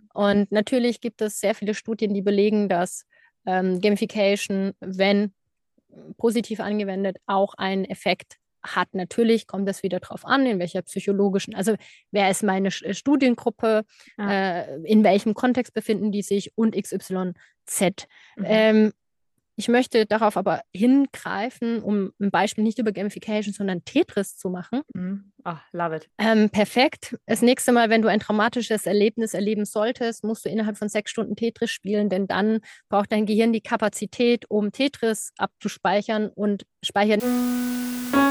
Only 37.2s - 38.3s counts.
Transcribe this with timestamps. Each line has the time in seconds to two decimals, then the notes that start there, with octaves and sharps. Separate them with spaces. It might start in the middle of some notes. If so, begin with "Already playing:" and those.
Already playing: B3
38.13 C#4